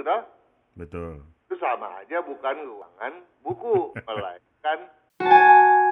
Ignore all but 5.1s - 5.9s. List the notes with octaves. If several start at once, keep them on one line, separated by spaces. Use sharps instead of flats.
F#4
A5
G#5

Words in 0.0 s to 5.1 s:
toh? Betul. Itu sama aja bukan ruangan buku, melainkan